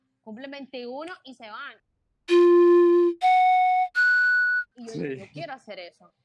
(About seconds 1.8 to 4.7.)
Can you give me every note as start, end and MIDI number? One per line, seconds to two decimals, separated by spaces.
2.29 3.07 65
3.22 3.83 78
3.96 4.60 90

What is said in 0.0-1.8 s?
cumplen 21 y se van.